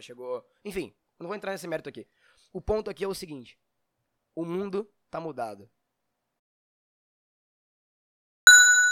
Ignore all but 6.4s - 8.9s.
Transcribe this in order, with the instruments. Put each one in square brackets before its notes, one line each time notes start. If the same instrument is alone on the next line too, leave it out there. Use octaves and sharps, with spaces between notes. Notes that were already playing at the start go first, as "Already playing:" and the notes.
[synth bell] F#6